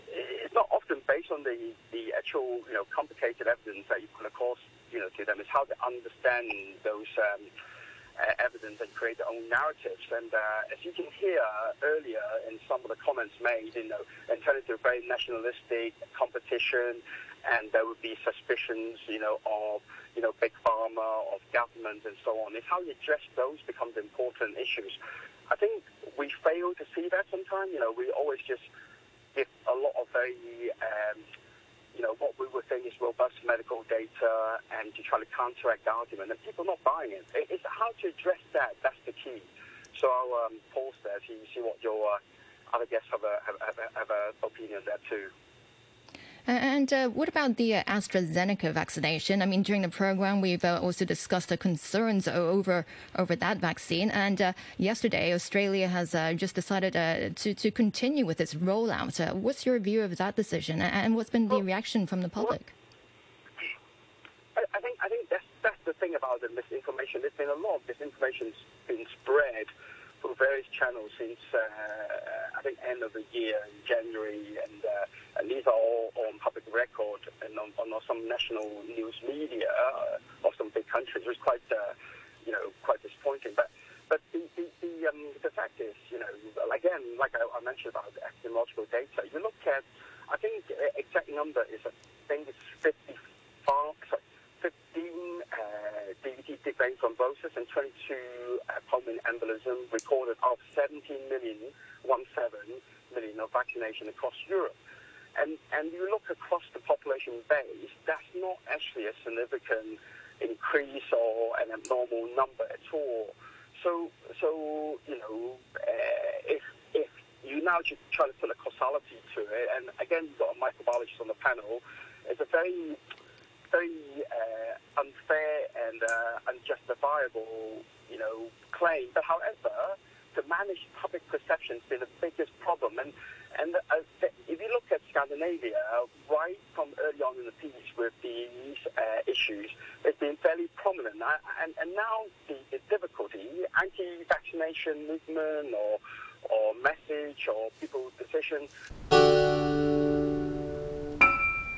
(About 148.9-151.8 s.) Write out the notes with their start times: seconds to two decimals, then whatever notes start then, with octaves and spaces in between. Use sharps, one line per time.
149.11 D3 F#4 G4
151.21 E6 D7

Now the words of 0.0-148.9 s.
It's not often based on the, the actual you know complicated evidence that you put across you know to them. It's how they understand those um, uh, evidence and create their own narratives. And uh, as you can hear earlier in some of the comments made, you know, and turn into a very nationalistic competition, and there would be suspicions, you know, of you know big pharma, of government, and so on. It's how you address those becomes important issues. I think we fail to see that sometimes. You know, we always just give a lot of very, um, you know, what we would think is robust medical data and to try to counteract the argument, and people are not buying it. It's how to address that. That's the key. So I'll um, pause there see what your uh, other guests have a have, have, have a opinion there too. And uh, what about the uh, AstraZeneca vaccination? I mean, during the program, we've uh, also discussed the concerns over over that vaccine. And uh, yesterday, Australia has uh, just decided uh, to to continue with its rollout. what's your view of that decision, and what's been the reaction from the public? I, I think I think that's that's the thing about the misinformation. There's been a lot of misinformation being spread through various channels since uh, I think end of the year in January, and uh, and these are all on public record and on, on some national news media uh, of some big countries. It was quite you know quite disappointing, but. But the the, the, um, the fact is, you know, again, like I, I mentioned about the epidemiological data, you look at, I think the exact number is, I think it's 55, sorry, 15 uh, DVT deep vein thrombosis and 22 uh, pulmonary embolism recorded of 17 million, one seven million of vaccination across Europe. And, and you look across the population base, that's not actually a significant increase or an abnormal number at all. So, so you know, uh, if, if you now just try to put a causality to it, and again, you've got a microbiologist on the panel, it's a very very uh, unfair and uh, unjustifiable, you know, claim. But however, to manage public perception has been the biggest problem. And and uh, if you look at Scandinavia, right from early on in the piece with these uh, issues, it's been fairly prominent. And, and now the, the difficulty, anti-vaccination movement or or message or people's decision,